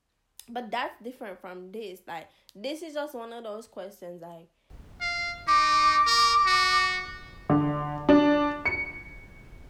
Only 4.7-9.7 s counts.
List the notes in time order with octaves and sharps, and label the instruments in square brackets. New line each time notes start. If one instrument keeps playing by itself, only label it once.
[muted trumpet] F5
[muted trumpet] D#4 [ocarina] D6
[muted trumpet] A#4
F#4
[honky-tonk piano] D3
D4
C#7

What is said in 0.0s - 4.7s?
But that's different from this. Like this is just one of those questions like